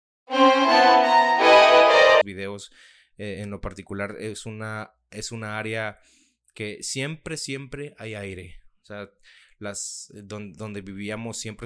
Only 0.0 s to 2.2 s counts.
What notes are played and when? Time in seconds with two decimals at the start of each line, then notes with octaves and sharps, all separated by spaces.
0.31 C4 C#4 C5 G5
0.67 B3 E4 A5
1.02 A#5
1.38 E4 G4 A4 B4 D#5 G#5
1.87 A#4 C5 D5 D#5 A#5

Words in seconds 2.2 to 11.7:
videos. Eh, en lo particular es una es una área que siempre siempre hay aire. O sea, las eh, donde, vivíamos siempre